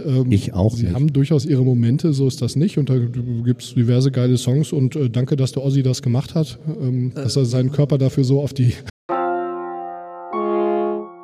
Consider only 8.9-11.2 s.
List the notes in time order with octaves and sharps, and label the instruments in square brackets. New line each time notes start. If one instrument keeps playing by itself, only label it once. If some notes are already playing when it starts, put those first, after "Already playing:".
[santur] F3 C4 F5
[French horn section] G#3 F4 [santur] C#6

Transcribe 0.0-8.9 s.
Ähm, Ich auch Sie nicht. haben durchaus ihre Momente, so ist das nicht. Und da gibt's diverse geile Songs. Und äh, danke, dass der Ozzy das gemacht hat, ähm, dass er seinen Körper dafür so auf die,